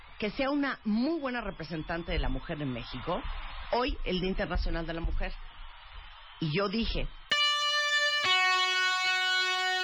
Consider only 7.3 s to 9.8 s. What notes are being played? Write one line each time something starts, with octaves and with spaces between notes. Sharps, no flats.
D5
F#4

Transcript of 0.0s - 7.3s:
que sea una muy buena representante de la mujer en México? Hoy, el Día Internacional de la Mujer. Y yo dije,